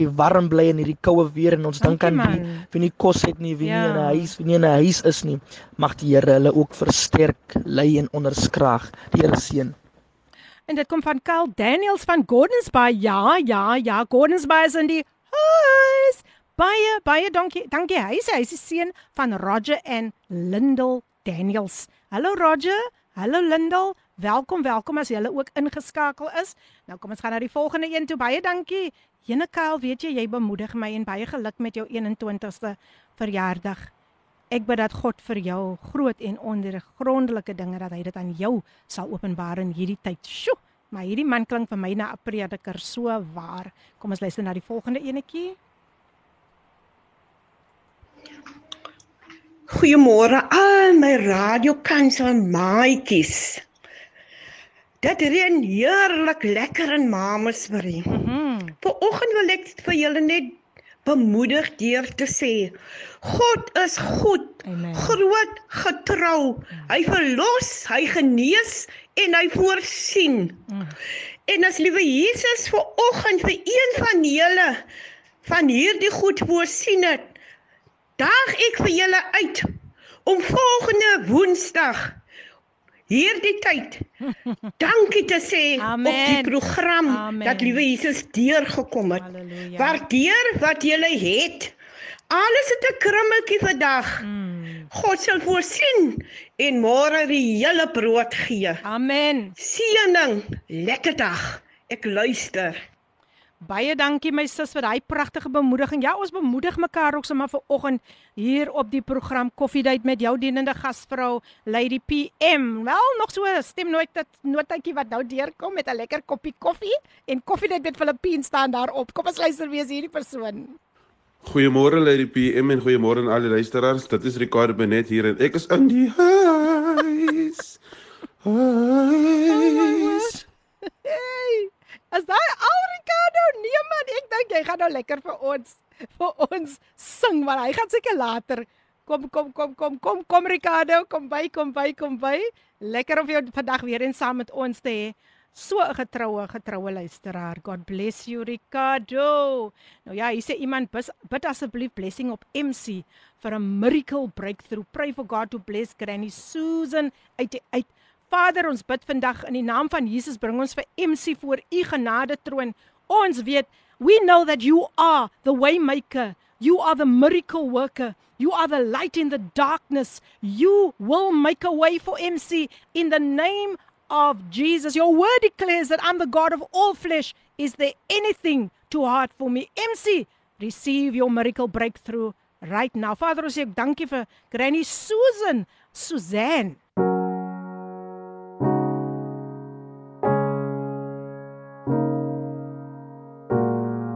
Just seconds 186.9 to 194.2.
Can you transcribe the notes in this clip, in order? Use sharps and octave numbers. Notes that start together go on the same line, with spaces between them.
F#3 C#4 F#4 A#4
C#3 G#3 D#4 F#4
C#3 G#3 C#4 G#4
C#3 A#3 D#4
A#2 G#3 F#4 A#4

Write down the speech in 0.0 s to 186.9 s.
u warm bly in hierdie koue weer en ons dink aan wie wie nie kos het nie, wie nie in 'n Ja. huis, wie nie in 'n huis is nie. Mag die Here hulle ook versterk, lei en onderskraag. Die Here seën. En dit kom van Carl Daniels van Gordons Bay. Ja, ja, ja, Gordons Bay is in die huis. Baie baie dankie. Dankie. Hy sê hy is die seun van Roger en Lindel Daniels. Hallo Roger. Hallo Lindel. Welkom, welkom as julle ook ingeskakel is. Nou kom ons gaan na die volgende een toe. Baie dankie. Jene Karl, weet jy jy bemoedig my en baie geluk met jou 21ste verjaardag. Ek bid dat God vir jou groot en ondergrondelike dinge dat hy dit aan jou sal openbaar in hierdie tyd. Sjoe, maar hierdie man klink vir my na 'n prediker so waar. Kom ons luister na die volgende enetjie. goeiemôre aan my radiokansel maatjies. Dit reën heerlik lekker in Mamasbury. Mm Vanoggend wil ek vir julle net bemoedig deur te sê God is goed. Amen. Groot getrou. Hy verlos, hy genees en hy voorsien. Mm. En as liewe Jesus vanoggend vir een van julle van hierdie goed voorsien het, daag ek vir julle uit om volgende Woensdag hierdie tyd dankie te sê Amen. op die program Amen. dat liewe Jesus deurgekom het. Halleluja. Waardeer wat jy het. Alles het 'n krummeltjie vandag. Mm. God sal voorsien en môre die hele brood gee. Amen. Seëning, lekker dag. Ek luister. Baie dankie my sis vir daai pragtige bemoediging. Ja, ons bemoedig mekaar ook sommer vanoggend hier op die program Koffiedייט met jou dienende gasvrou Lady PM. Wel, nog so stem nooit dat notaatjie wat nou deurkom met 'n lekker koppie koffie en Koffiedייט met Filippien staan daarop. Kom ons luister weer hierdie persoon. Goeiemôre Lady PM en goeiemôre aan al die luisteraars. Dit is Ricardo Benet hier en ek is in die huis. Huis. Is daai al Ricardo? Nee man, ek dink jy gaan nou lekker vir ons vir ons sing, maar hy gaan seker later. Kom kom kom kom kom kom Ricardo, kom by, kom by, kom by. Lekker om jou vandag weer eens saam met ons te hê. So 'n getroue getroue luisteraar. God bless you Ricardo. Nou ja, hier sê iemand bid asseblief blessing op MC vir 'n miracle breakthrough. Pray for God to bless Granny Susan uit uit Vader, ons bid vandag in die naam van Jesus bring ons vir MC voor u genade troon. Ons weet, we know that you are the way maker. You are the miracle worker. You are the light in the darkness. You will make a way for MC in the name of Jesus. Your word declares that I'm the God of all flesh. Is there anything too hard for me? MC, receive your miracle breakthrough right now. Vader, ons sê dankie vir Granny Susan, Suzanne